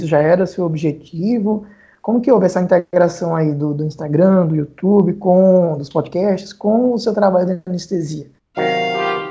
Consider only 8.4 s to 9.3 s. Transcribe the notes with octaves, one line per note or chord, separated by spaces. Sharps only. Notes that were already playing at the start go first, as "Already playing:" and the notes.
C3 D#3 F#3 F5
B2 F4 G4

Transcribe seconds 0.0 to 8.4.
Já era seu objetivo? Como que houve essa integração aí do, do Instagram, do YouTube, com dos podcasts, com o seu trabalho de anestesia?